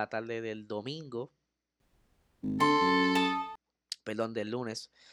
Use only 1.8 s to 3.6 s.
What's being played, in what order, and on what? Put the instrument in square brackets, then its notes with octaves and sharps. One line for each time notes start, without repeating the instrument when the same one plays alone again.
[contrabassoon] G#1
[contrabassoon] D3 [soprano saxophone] A4 [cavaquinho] C6
[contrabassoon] F#2
[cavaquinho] A5 D#6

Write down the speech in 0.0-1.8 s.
la tarde del domingo,